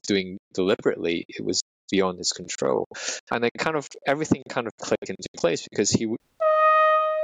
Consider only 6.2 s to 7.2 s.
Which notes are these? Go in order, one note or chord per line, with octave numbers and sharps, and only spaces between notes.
D#5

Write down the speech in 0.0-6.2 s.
doing deliberately. It was beyond his control, and it kind of everything kind of clicked into place because he